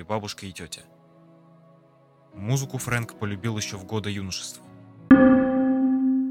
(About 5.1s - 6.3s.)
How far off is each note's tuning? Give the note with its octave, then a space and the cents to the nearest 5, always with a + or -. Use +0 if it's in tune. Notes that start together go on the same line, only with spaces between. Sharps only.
C4 +5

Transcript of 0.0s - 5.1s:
бабушка и тетя– Музыку Фрэнк полюбил еще в годы юношества.